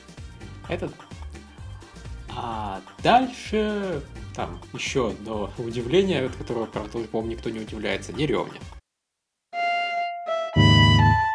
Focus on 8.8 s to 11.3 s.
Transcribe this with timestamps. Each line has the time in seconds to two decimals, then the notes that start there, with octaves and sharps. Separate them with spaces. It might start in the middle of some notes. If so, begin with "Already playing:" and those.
9.55 F5
10.27 E5
10.56 D#2 G#2 C#3 B5
11.02 A5